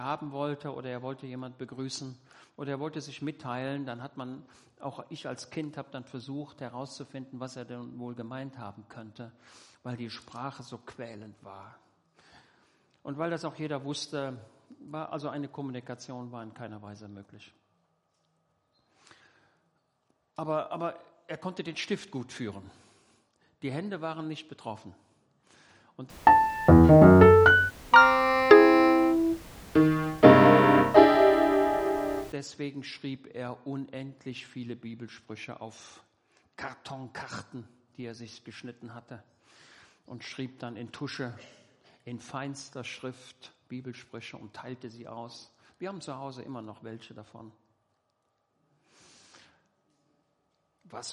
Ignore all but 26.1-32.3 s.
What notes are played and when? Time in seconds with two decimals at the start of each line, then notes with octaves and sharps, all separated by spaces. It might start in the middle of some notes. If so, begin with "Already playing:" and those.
26.27 A5
26.68 E2
26.89 D#3
27.02 F#2
27.21 A4
27.46 F#6
27.94 C4 A#5 D6 F6
28.51 E4 G#4
29.75 D#3
30.23 G2 C3 G#3 A#3 D#4
30.94 D4 E4 G4 G#4 D#5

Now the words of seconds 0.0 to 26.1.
haben wollte, oder er wollte jemand begrüßen, oder er wollte sich mitteilen, dann hat man, auch ich als Kind habe dann versucht herauszufinden, was er denn wohl gemeint haben könnte, weil die Sprache so quälend war. Und weil das auch jeder wusste, war also eine Kommunikation war in keiner Weise möglich. Aber, aber er konnte den Stift gut führen. Die Hände waren nicht betroffen. Und